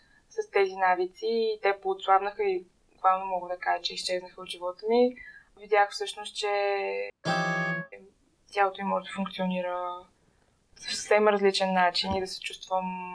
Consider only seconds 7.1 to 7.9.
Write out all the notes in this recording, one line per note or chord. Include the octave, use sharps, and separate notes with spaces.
E3 F3 D#4 G4 C#5 E5